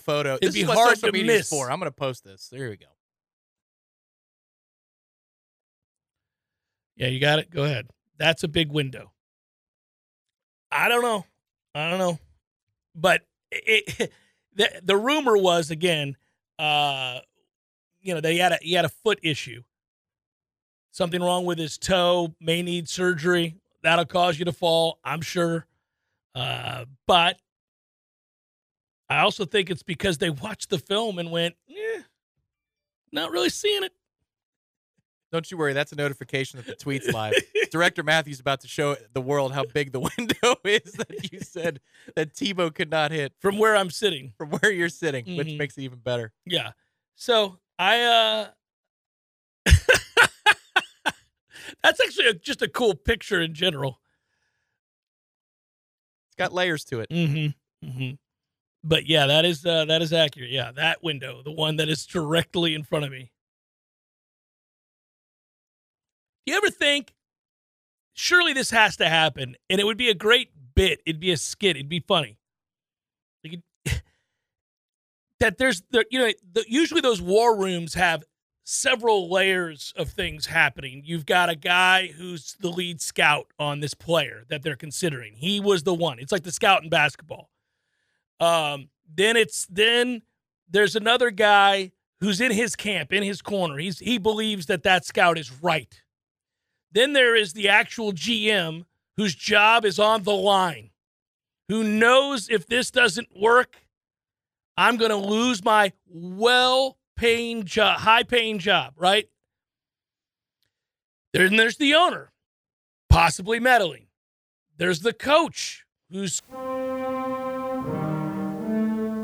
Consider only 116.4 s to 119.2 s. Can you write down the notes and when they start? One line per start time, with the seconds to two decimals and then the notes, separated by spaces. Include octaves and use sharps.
116.52 C4
117.85 D#3 G3
118.59 A3